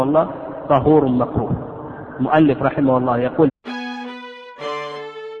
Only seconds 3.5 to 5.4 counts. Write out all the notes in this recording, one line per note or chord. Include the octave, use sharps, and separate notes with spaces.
B3 G#5
B4
D3 D5 C6
A4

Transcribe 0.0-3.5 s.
الله طهور مكروه. المؤلف رحمه الله يقول